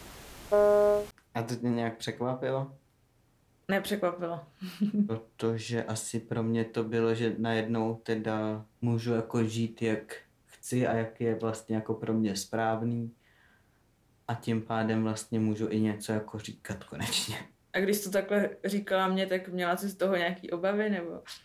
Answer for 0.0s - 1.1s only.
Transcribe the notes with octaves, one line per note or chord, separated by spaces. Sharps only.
G#3